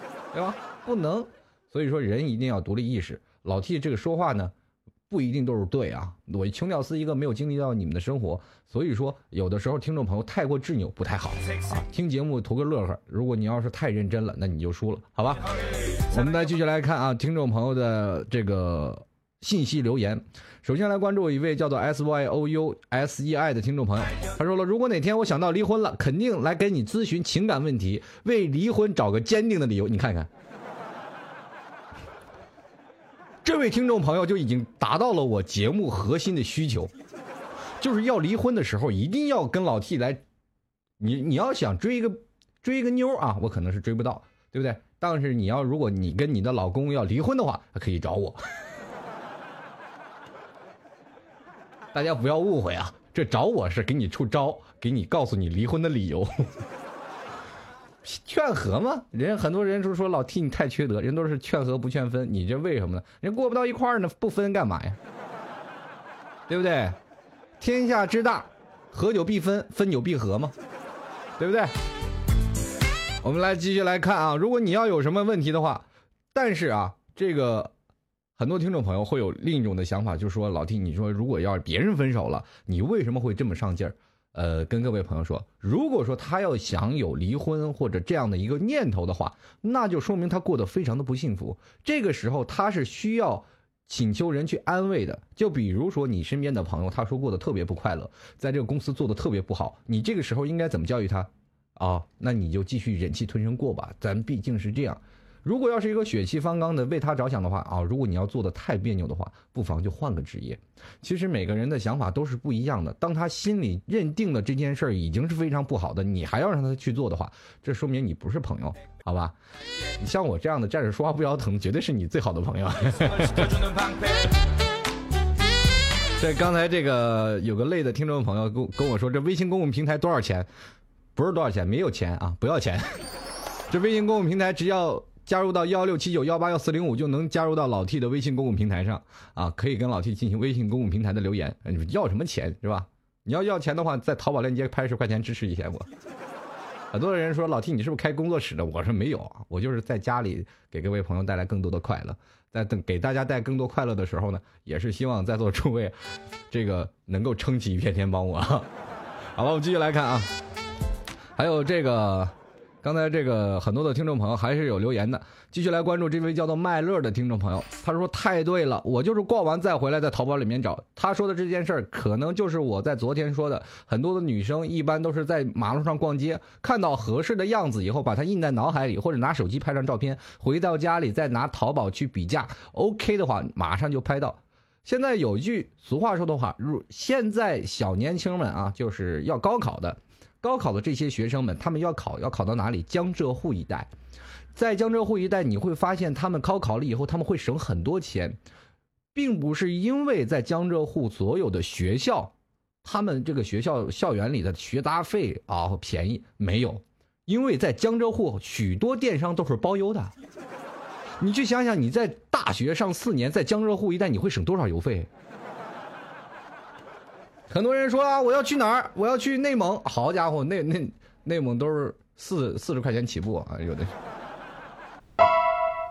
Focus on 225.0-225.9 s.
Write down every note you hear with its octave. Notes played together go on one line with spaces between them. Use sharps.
E5 F5 B5 C#6